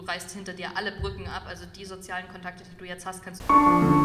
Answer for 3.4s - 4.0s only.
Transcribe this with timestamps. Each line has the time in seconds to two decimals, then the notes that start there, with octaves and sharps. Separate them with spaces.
3.49 D4 C#6
3.66 F3
3.82 D3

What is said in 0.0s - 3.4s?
reißt hinter dir alle Brücken ab, also die sozialen Kontakte, die du jetzt hast, kannst